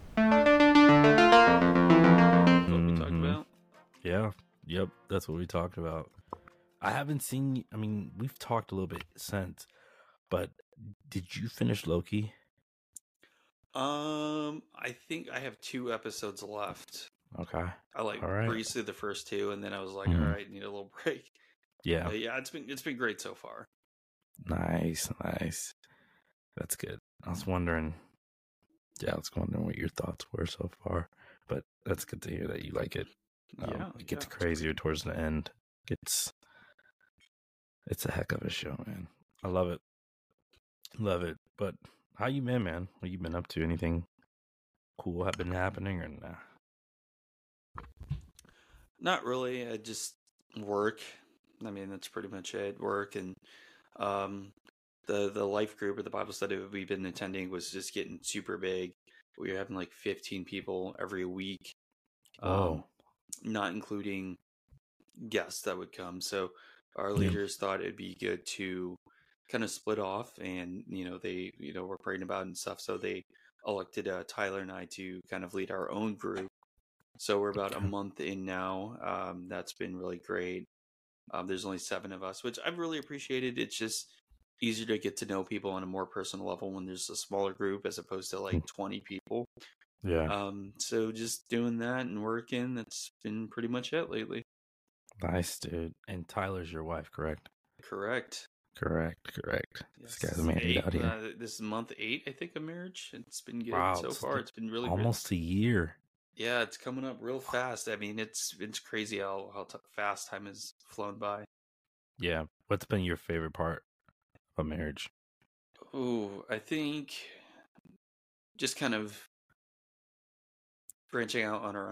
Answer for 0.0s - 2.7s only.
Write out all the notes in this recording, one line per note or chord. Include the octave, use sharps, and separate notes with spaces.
A3
D4
D4
D4
D4
D3
A3
F4
A#3
F2
F2
F2
E3
F2
A#3
F2
C4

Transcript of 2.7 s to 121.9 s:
what we talked Mhm. about. Yeah. Yep. That's what we talked about. I haven't seen. I mean, we've talked a little bit since, but did you finish Loki? Um, I think I have two episodes left. Okay. I like All right. breezed through the first two, and then I was like, Mhm. all right, need a little break. Yeah. But yeah, it's been it's been great so far. Nice. Nice. That's good. I was wondering. Yeah, I was wondering what your thoughts were so far, but that's good to hear that you like it. Um, yeah, it gets crazier towards the end. It's it's a heck of a show, man. I love it, love it. But how you been, man? What you been up to? Anything cool have been happening or nah? Not really. I just work. I mean, that's pretty much it. Work and um, the the life group or the Bible study we've been attending was just getting super big. We were having like 15 people every week, Oh, not including guests that would come. So our Yeah. leaders thought it'd be good to kind of split off, and you know they you know were praying about it and stuff. So they elected uh, Tyler and I to kind of lead our own group. So we're about a month in now. Um, that's been really great. Um, there's only seven of us, which I've really appreciated. It's just easier to get to know people on a more personal level when there's a smaller group as opposed to like 20 people. yeah, Um, so just doing that and working, that's been pretty much it lately. Nice, dude. And Tyler's your wife, correct? Correct. Correct, correct. Yes. This guy's married Eight, out here. uh, this is month eight, I think, of marriage. It's been good Wow, so it's far. It's been really Almost a year. Yeah, it's coming up real fast. I mean, it's it's crazy how how t- fast time has flown by. Yeah. What's been your favorite part of marriage? Oh, I think just kind of branching out on our